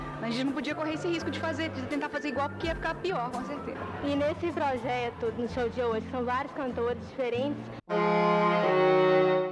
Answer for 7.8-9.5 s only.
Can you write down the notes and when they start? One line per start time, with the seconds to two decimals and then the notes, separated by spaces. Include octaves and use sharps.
7.90 F3 G#3
8.61 D#3 F#3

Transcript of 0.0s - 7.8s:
a gente não podia correr esse risco de fazer, de tentar fazer igual, porque ia ficar pior, com certeza. E nesse projeto, no show de hoje, são vários cantores diferentes